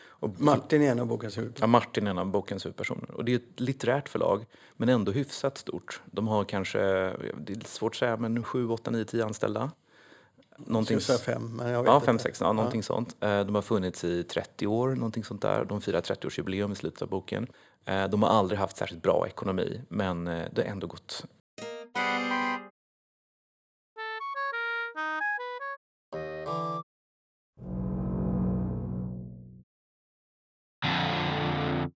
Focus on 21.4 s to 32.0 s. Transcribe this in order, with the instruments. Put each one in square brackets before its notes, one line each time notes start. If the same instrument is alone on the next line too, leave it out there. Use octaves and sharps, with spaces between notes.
[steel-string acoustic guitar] A#3 D#5
[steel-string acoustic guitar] B2 B3 [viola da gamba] G3 G#4 C5 [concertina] F#5 B5
[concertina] G5 B5 C6
[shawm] A4
C#6
C#5
A#4
D#4
G#5
B4
C#5
[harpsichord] D#2 [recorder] D#5
[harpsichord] D3 E3 [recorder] D6
[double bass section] F#1 B1
[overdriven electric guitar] F2 D3